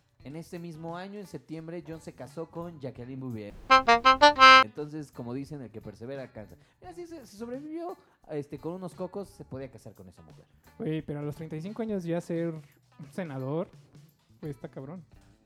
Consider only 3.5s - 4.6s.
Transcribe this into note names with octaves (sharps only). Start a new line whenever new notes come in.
C4
A#3
C4
D4
C4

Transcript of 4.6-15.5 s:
Entonces, como dicen, el que persevera alcanza. Mira, si se, se sobrevivió este, con unos cocos, se podía casar con esa mujer. Güey, pero a los 35 años ya ser senador, pues está cabrón.